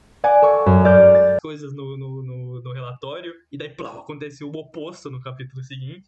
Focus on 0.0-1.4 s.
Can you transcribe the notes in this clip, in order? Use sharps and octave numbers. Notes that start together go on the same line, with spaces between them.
D5 F#5 G#5
A4 C#6
F#2
D5 F6 G6
A6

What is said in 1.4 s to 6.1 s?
coisas no, no, no, no relatório, e daí, plá, acontece o oposto no capítulo seguinte.